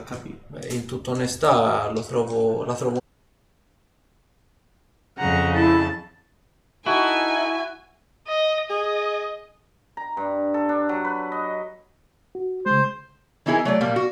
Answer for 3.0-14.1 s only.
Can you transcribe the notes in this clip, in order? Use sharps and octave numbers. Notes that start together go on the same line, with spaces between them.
F2 C#3 F#5 A#5
E4 A5
D#4 E4 F#4 A4 G#5
D#5
G#4 D#5
A#5
G2
A4
D4
F#3
B4
D#5
F#4
C#3 G#3 C5
E3 B3 D#4 E4 G#4 A#4
F#3 A3 D5
A#2 G3 A#3
F#4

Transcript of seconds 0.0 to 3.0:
capire. Beh, in tutta onestà trovo- la trovo